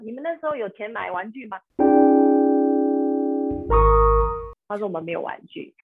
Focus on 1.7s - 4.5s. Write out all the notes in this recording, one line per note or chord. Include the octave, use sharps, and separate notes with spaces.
C#4 D#4 F4 G#4 D5 G5
G#1 A#4 A#5 C#6 D#6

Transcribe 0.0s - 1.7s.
你们那时候有钱买玩具吗？